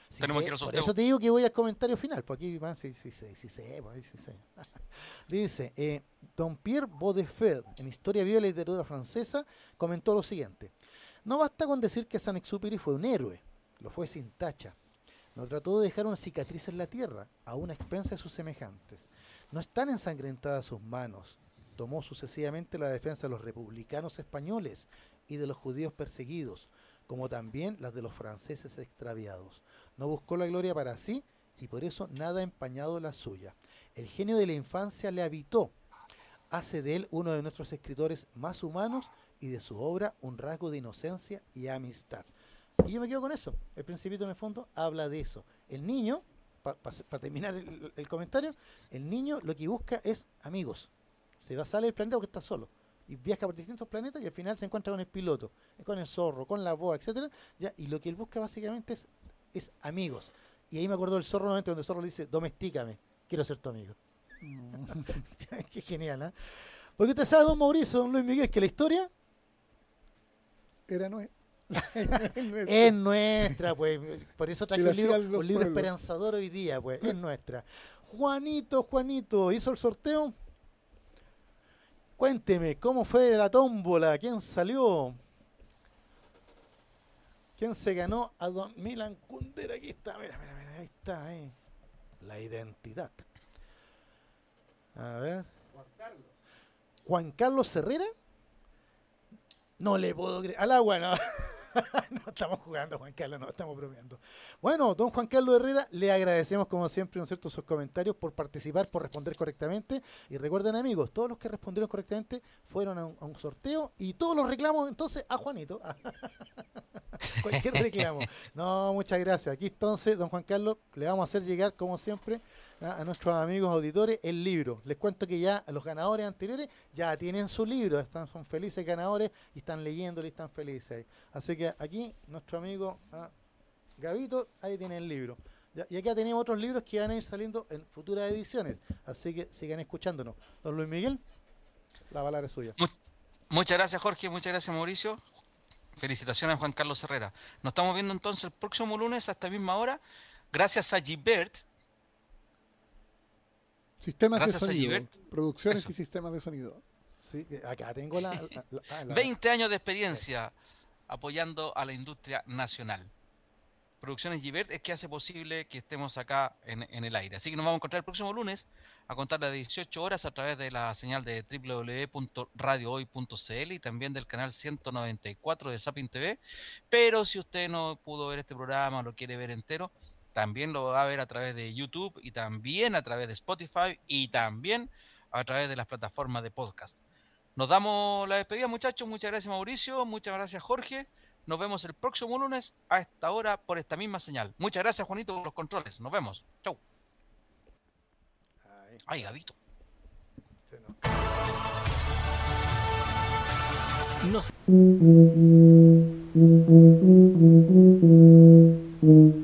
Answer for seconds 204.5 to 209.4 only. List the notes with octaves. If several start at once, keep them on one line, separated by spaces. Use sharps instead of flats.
F#3
E3
E3
E3
E3
F#3
E3
F#3
E3
D#3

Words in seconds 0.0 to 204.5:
tenemos que Por eso te digo que voy al comentario final, pues aquí va, sí, sí, sí, sí. Dice, eh, Don Pierre Baudefeld, en Historia Viva la Literatura Francesa, comentó lo siguiente. No basta con decir que San Exuperi fue un héroe, lo fue sin tacha. No trató de dejar una cicatriz en la tierra, a una expensa de sus semejantes. No están ensangrentadas sus manos. Tomó sucesivamente la defensa de los republicanos españoles y de los judíos perseguidos, como también las de los franceses extraviados. No buscó la gloria para sí y por eso nada empañado la suya. El genio de la infancia le habitó. Hace de él uno de nuestros escritores más humanos y de su obra un rasgo de inocencia y amistad. Y yo me quedo con eso. El Principito en el fondo habla de eso. El niño, para terminar el, comentario, el niño lo que busca es amigos. Se va a salir del planeta porque está solo. Y viaja por distintos planetas y al final se encuentra con el piloto, con el zorro, con la boa, etcétera, ya, y lo que él busca básicamente es, es amigos. Y ahí me acuerdo del zorro nuevamente, donde el zorro le dice, domestícame, quiero ser tu amigo. Qué genial, ¿eh? Porque usted sabe, don Mauricio, don Luis Miguel, que la historia Era nue- es nuestra, pues. Por eso traje un libro, un libro esperanzador hoy día, pues. Es nuestra. Juanito, Juanito, ¿hizo el sorteo? Cuénteme, ¿cómo fue la tómbola? ¿Quién salió? ¿Quién se ganó a Don Milan Kundera? Aquí está, mira, mira, mira, ahí está, ahí. La identidad. A ver. Juan Carlos Herrera. No le puedo creer. Al agua, no. no estamos jugando, Juan Carlos, no estamos bromeando. Bueno, don Juan Carlos Herrera, le agradecemos como siempre, ¿no cierto?, sus comentarios por participar, por responder correctamente. Y recuerden, amigos, todos los que respondieron correctamente fueron a un sorteo y todos los reclamos entonces a Juanito. Cualquier reclamo. No, muchas gracias. Aquí entonces, don Juan Carlos, le vamos a hacer llegar, como siempre, a, a nuestros amigos auditores el libro. Les cuento que ya los ganadores anteriores ya tienen su libro, están, son felices ganadores y están leyéndolo y están felices. Así que aquí, nuestro amigo ah, Gavito, ahí tiene el libro. Y acá tenemos otros libros que van a ir saliendo en futuras ediciones. Así que sigan escuchándonos. Don Luis Miguel, la palabra es suya. Muchas gracias Jorge, muchas gracias Mauricio. Felicitaciones a Juan Carlos Herrera. Nos estamos viendo entonces el próximo lunes a esta misma hora. Gracias a Gilbert. Sistemas Gracias de sonido. Producciones Eso. y sistemas de sonido. Sí, acá tengo la... la- la- ah, la- 20 años de experiencia apoyando a la industria nacional. Producciones Gilbert es que hace posible que estemos acá en, en el aire. Así que nos vamos a encontrar el próximo lunes a contar las 18 horas a través de la señal de www.radiohoy.cl y también del canal 194 de Sapin TV. Pero si usted no pudo ver este programa o lo quiere ver entero, también lo va a ver a través de YouTube y también a través de Spotify y también a través de las plataformas de podcast. Nos damos la despedida, muchachos. Muchas gracias, Mauricio. Muchas gracias, Jorge. Nos vemos el próximo lunes a esta hora por esta misma señal. Muchas gracias, Juanito, por los controles. Nos vemos. Chau. Ay, Gabito. Nos